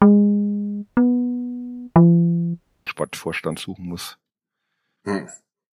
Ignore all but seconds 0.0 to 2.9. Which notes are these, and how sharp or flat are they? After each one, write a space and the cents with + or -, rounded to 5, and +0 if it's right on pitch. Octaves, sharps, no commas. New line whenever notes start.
G#3 -20
B3 -10
F3 -45